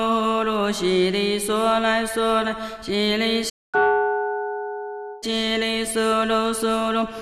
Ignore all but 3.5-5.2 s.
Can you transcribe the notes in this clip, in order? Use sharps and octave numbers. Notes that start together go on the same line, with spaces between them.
G#4 F#5 A5 F#6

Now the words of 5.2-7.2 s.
悉利苏噜苏噜，